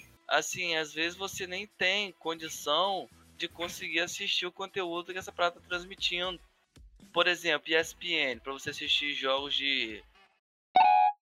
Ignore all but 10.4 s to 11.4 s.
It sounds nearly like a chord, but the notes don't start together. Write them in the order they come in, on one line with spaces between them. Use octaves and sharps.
F#5 A5 G#5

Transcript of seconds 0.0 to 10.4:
Assim, às vezes você nem tem condição de conseguir assistir o conteúdo que essa prata tá transmitindo. Por exemplo, ESPN, para você assistir jogos de